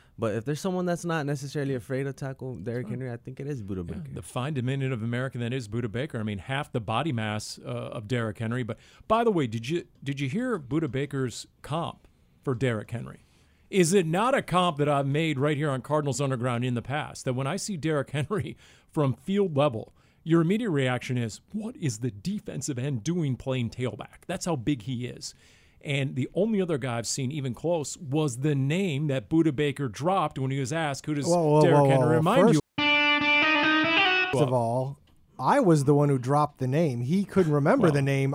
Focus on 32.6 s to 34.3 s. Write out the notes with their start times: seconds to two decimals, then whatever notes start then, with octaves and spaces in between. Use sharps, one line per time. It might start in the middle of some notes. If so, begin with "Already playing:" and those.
32.79 D4
33.21 D4
33.42 D#4
33.55 D4
33.63 D#4
33.84 E4
33.97 G4
34.05 F#4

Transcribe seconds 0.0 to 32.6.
but if there's someone that's not necessarily afraid to tackle Derrick Henry, I think it is Budda Baker. The fine diminutive of America that is Budda Baker. I mean, half the body mass uh, of Derrick Henry. But by the way, did you did you hear Budda Baker's comp for Derrick Henry? Is it not a comp that I've made right here on Cardinals Underground in the past? That when I see Derrick Henry from field level, your immediate reaction is, "What is the defensive end doing playing tailback?" That's how big he is. And the only other guy I've seen even close was the name that Budda Baker dropped when he was asked, "Who does Whoa, whoa, Derrick whoa, Henry remind First you